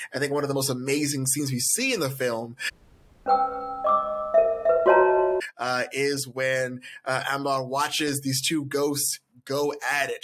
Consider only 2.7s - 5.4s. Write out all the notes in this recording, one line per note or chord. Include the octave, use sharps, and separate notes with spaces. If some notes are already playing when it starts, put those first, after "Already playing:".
C#4 B4 G5 E6
D#5 D6 E6
A#4 E5
B4 E5
F4 F#4 C#5 D#5 A5 A#5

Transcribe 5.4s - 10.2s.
uh, is when uh, watches these two ghosts go at it.